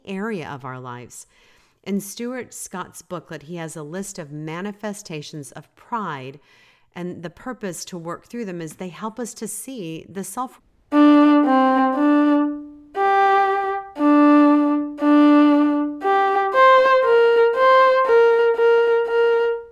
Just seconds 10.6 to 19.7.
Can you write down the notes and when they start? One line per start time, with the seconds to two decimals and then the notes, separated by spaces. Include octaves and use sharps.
10.93 D4
11.44 C4
11.95 D4
12.97 G4
13.98 D4
15.00 D4
16.02 G4
16.54 C5
17.04 A#4
17.55 C5
18.06 A#4
18.56 A#4
19.07 A#4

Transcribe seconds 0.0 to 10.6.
area of our lives. In Stuart Scott's booklet, he has a list of manifestations of pride. And the purpose to work through them is they help us to see the self